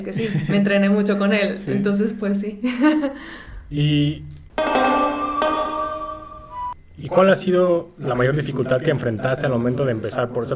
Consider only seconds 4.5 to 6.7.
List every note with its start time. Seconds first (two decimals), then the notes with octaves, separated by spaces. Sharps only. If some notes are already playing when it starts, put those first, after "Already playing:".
4.58 D#4 D6
4.67 D4
4.75 C4
4.84 D4
5.42 D#4
6.51 B5